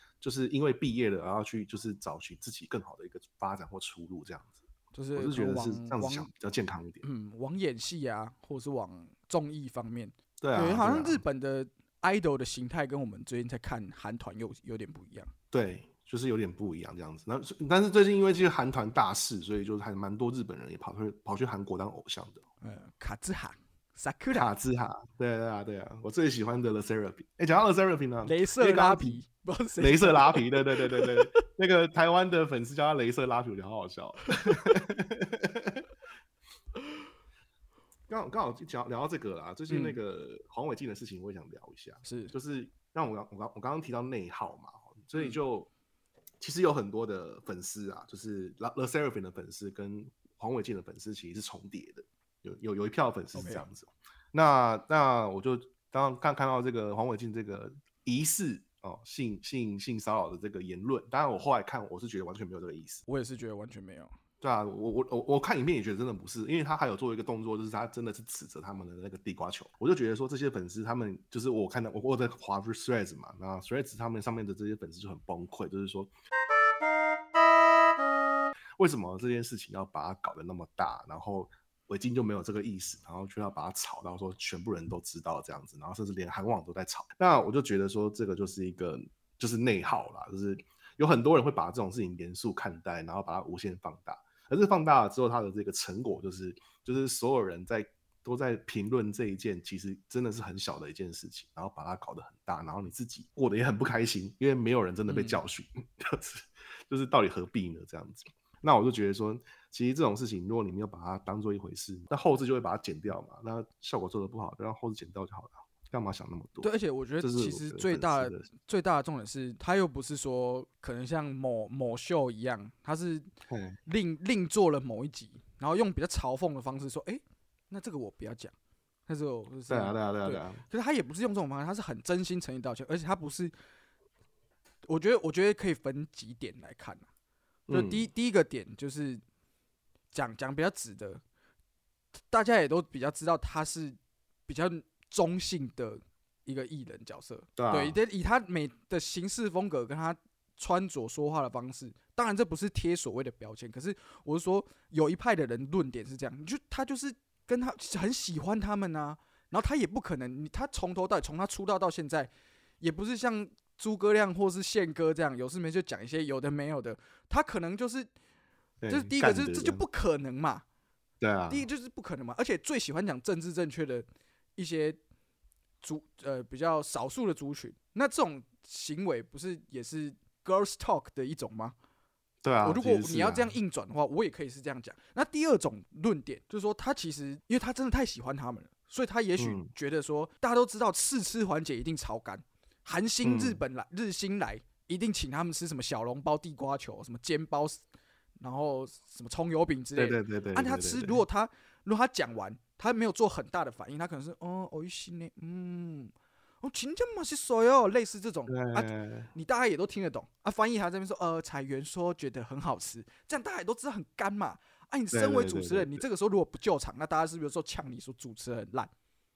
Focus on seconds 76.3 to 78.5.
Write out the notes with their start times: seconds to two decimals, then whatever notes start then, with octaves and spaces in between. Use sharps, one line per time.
76.32 C5 A#5
76.49 A4 D5
76.81 D#4 F5
77.35 E4 D#5 B5 E6
77.98 C#4 D#5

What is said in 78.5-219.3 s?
为什么这件事情要把它搞得那么大，然后维京就没有这个意思，然后却要把它炒到说全部人都知道这样子，然后甚至连韩网都在炒，那我就觉得说这个就是一个就是内耗啦，就是有很多人会把这种事情严肃看待，然后把它无限放大。可是放大了之后，它的这个成果就是，就是所有人在都在评论这一件其实真的是很小的一件事情，然后把它搞得很大，然后你自己过得也很不开心，因为没有人真的被教训，就是就是到底何必呢？这样子，那我就觉得说，其实这种事情，如果你没有把它当做一回事，那后置就会把它剪掉嘛，那效果做的不好，就让后置剪掉就好了，干嘛想那么多？对，而且我觉得其实最大最大的重点是，他又不是说可能像某某秀一样，他是嗯另另做了某一集，然后用比较嘲讽的方式说，哎、那这个我不要讲，那这个我就是对啊，对啊，对啊，对对啊，可是他也不是用这种方式，他是很真心诚意道歉，而且他不是，我觉得我觉得可以分几点来看啊。就嗯第一、第一个点就是讲讲比较直的，大家也都比较知道他是比较中性的一个艺人角色，对啊。对，以以他美的行事风格跟他穿着说话的方式，当然这不是贴所谓的标签，可是我是说有一派的人论点是这样，就他就是跟他很喜欢他们啊，然后他也不可能，你他从头到尾从他出道到现在，也不是像诸葛亮或是宪哥这样有事没事就讲一些有的没有的，他可能就是对就是第一个就是这就不可能嘛，对啊，第一就是不可能嘛，而且最喜欢讲政治正确的一些 族呃比较少数的族群，那这种行为不是也是 girls talk 的一种吗？对啊，我如果你要这样硬转的话，我也可以是这样讲。那第二种论点就是说，他其实因为他真的太喜欢他们了，所以他也许嗯觉得说，大家都知道试吃环节一定超干，韩星、嗯日本来、日星来一定请他们吃什么小笼包、地瓜球、什么煎包，然后什么葱油饼之类的。对对对对，按他吃，如果他如果他讲完，他没有做很大的反应他可能是哦我一心里嗯哦群众嘛是所哟类似这种。啊你大家也都听得懂。啊翻译还在那边说呃裁员说觉得很好吃这样大家也都知道很干嘛。啊你身为主持人你这个时候如果不救场那大家是不是说呛你说主持人很烂？